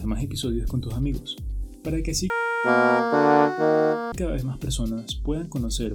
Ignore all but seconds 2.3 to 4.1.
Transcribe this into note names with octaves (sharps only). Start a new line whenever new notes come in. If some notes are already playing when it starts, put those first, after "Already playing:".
Already playing: A#4
B2 A#3
D3 F#4
D#3 A#3